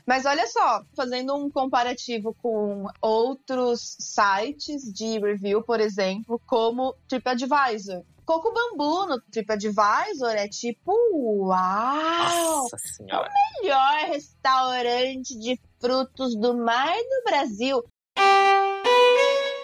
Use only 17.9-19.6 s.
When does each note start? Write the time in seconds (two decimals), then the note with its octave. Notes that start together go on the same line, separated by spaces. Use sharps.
18.16 G4
18.84 B4
19.17 C#5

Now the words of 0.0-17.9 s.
Mas olha só, fazendo um comparativo com outros sites de review, por exemplo, como TripAdvisor. Coco Bambu no TripAdvisor é tipo, uau! Nossa senhora. É o melhor restaurante de frutos do mar do Brasil.